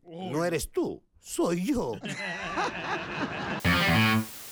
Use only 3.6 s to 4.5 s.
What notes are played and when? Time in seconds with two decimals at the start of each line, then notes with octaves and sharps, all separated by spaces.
3.65 F2
3.73 F3
3.80 G3
3.87 E2
3.95 A2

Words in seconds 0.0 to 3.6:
No eres tú, soy yo.